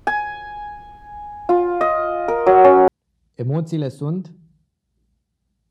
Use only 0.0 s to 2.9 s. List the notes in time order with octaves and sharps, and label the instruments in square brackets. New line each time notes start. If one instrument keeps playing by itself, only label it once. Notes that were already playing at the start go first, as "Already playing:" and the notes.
[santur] G#5
F4
D#5
A#4
F#3
C#4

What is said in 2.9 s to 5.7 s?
Emoțiile sunt?